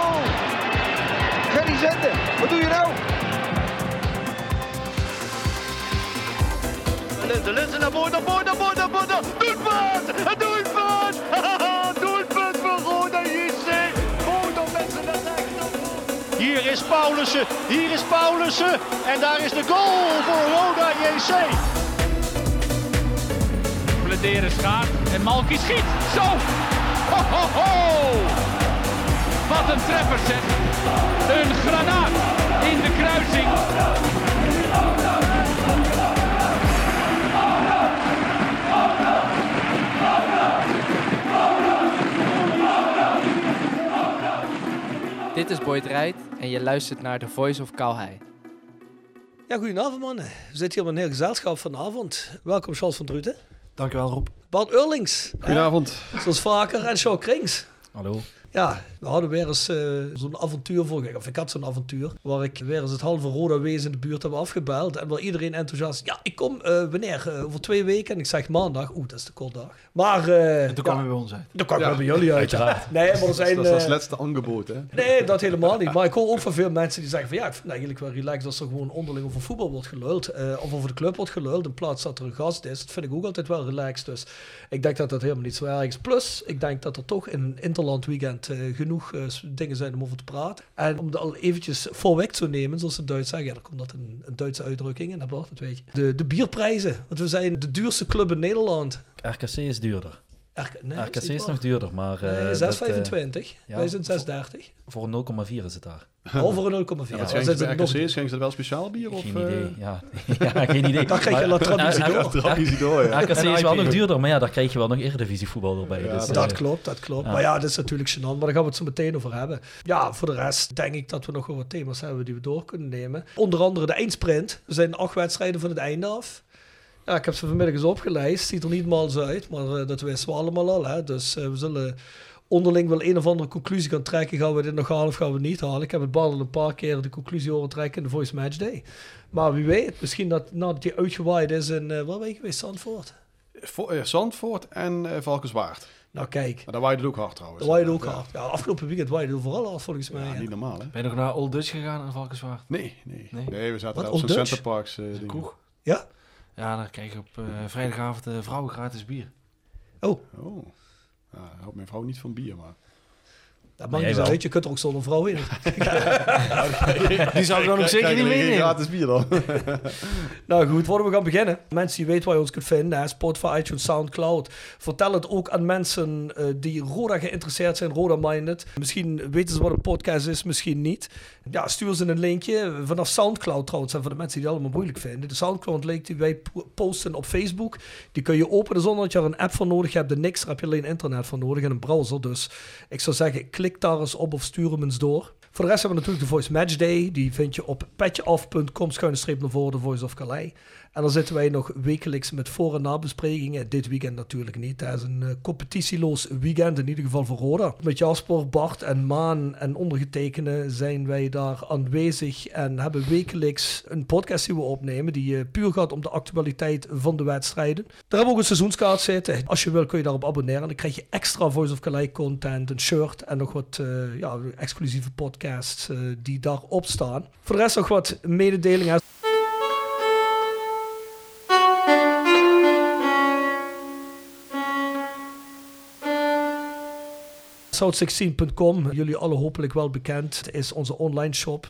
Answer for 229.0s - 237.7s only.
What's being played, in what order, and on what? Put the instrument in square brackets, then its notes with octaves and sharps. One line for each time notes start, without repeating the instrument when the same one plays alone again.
[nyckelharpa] A4
C#5
A4
F#4
D4
F4
D4
C#4
C#4
D4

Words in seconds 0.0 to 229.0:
Wat doe je nou? Linzen, Linzen naar voren, naar voren, naar voren, naar voren. Doelpunt! Een doelpunt! voor Roda JC. Roda mensen naar. Hier is Paulussen, hier is Paulussen. En daar is de goal voor Roda JC. Bladeren schaart en Malky schiet. Zo! Ho, ho, ho! Wat een treffer zeg. Een granaat in de kruising. Dit is Boyd Rijt en je luistert naar The Voice of Calhei. Ja, goedenavond mannen. We zitten hier met een heel gezelschap vanavond. Welkom Charles van Druten. Dankjewel Rob. Bart Eurlings. Goedenavond. hè, Zoals vaker. En Sean Krings. Hallo. Ja, we hadden weer eens eh, zo'n avontuur voor. Of ik had zo'n avontuur. Waar ik weer eens het halve Roda wezen in de buurt heb afgebeld. En waar iedereen enthousiast. Ja, ik kom eh, wanneer? Eh, over twee weken. En ik zeg maandag. Oeh, dat is de kort dag. Maar. eh En toen ja, kwamen we bij ons uit. Dan kwam ik Ja, wel bij jullie uit. uiteraard. Nee, maar er zijn. dat is als laatste aangebod, hè? Nee, dat helemaal niet. Maar ik hoor ook van veel mensen die zeggen van ja, ik vind het eigenlijk wel relaxed als er gewoon onderling over voetbal wordt geluld. eh, of over de club wordt geluld in plaats dat er een gast is. Dat vind ik ook altijd wel relaxed. Dus ik denk dat dat helemaal niet zo erg is. Plus, ik denk dat er toch in een interland weekend eh, genoeg eh, dingen zijn om over te praten. En om het al eventjes voorweg te nemen, zoals ze Duits zeggen. Ja, komt dat een, Duitse uitdrukking en dat weet je. De, de bierprijzen. Want we zijn de duurste club in Nederland. RKC is duurder. RK, nee, RKC is waar. nog duurder, maar... eh, Nee, dat, eh, 6,25. ja. Wij zijn 6,30. voor een 0,4 is het daar. Over een 0,4. Wat Dan schenken zijn ze bij nog- RKC? Schenken ze dat wel speciaal bier? Of, Geen eh, idee, ja. ja. geen idee. Dan krijg je. Ja, ja. RKC is wel nog duurder, maar ja, daar krijg je wel nog Eredivisie voetbal erbij. Ja, dus, dat eh, klopt, dat klopt. ja. Maar ja, dat is natuurlijk gênant. Maar daar gaan we het zo meteen over hebben. Ja, voor de rest denk ik dat we nog wel wat thema's hebben die we door kunnen nemen. Onder andere de eindsprint. Er zijn acht wedstrijden van het einde af. Ja, ik heb ze vanmiddag eens opgelijst. Ziet er niet mals uit, maar eh, dat wisten we allemaal al. Hè. Dus eh, we zullen onderling wel een of andere conclusie gaan trekken. Gaan we dit nog halen of gaan we het niet halen? Ik heb het Bardel een paar keer de conclusie horen trekken in de Voice Match Day. Maar wie weet, misschien dat nadat hij uitgewaaid is in, eh waar ben je geweest, Zandvoort? Vo- Zandvoort en eh Valkenswaard. Nou kijk, Maar daar waaide het ook hard trouwens. dat waaide ook Ja. hard. Ja, afgelopen weekend waaide het vooral hard volgens mij. Ja, niet normaal, hè? Ben je nog naar Old Dutch gegaan in Valkenswaard? Nee, nee. Nee? Nee, we zaten Wat, daar op zo'n? Centerparks Een ding. kroeg. Ja? Ja, dan krijg je op eh, vrijdagavond de vrouwen gratis bier. Oh, Oh. Ja, houdt mijn vrouw niet van bier, maar... dat maakt jij niet wel. uit. Je kunt er ook zonder vrouw in. Die zou ik dan ook zeker niet meenemen. gratis bier dan. nou goed, voordat we gaan beginnen. Mensen die weten waar je ons kunt vinden. Hè? Spotify, iTunes, Soundcloud. Vertel het ook aan mensen eh, die Roda geïnteresseerd zijn. Roda-minded. Misschien weten ze wat een podcast is, misschien niet. Ja, stuur ze een linkje. Vanaf Soundcloud trouwens. En voor de mensen die het allemaal moeilijk vinden. De Soundcloud link die wij po- posten op Facebook. Die kun je openen zonder dat je er een app voor nodig hebt. En niks, daar heb je alleen internet voor nodig en een browser. Dus ik zou zeggen, klik daar eens op of stuur hem eens door. Voor de rest hebben we natuurlijk de Voice Match Day. Die vind je op petjeaf.com schuine streep naar voren, de Voice of Calais. En dan zitten wij nog wekelijks met voor- en nabesprekingen. Dit weekend natuurlijk niet. Het is een eh, competitieloos weekend, in ieder geval voor Roda. Met Jasper, Bart en Maan en ondergetekende zijn wij daar aanwezig. En hebben wekelijks een podcast die we opnemen. Die eh, puur gaat om de actualiteit van de wedstrijden. Daar hebben we ook een seizoenskaart zitten. Als je wil kun je daarop abonneren. Dan krijg je extra Voice of Calais content, een shirt en nog wat eh, ja, exclusieve podcasts eh, die daarop staan. Voor de rest nog wat mededelingen.